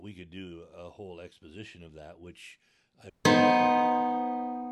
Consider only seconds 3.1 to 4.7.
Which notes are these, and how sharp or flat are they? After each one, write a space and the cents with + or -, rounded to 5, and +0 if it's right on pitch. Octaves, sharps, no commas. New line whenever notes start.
B3 +0 D#4 +0 C5 +10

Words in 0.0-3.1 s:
we could do a whole exposition of that, which I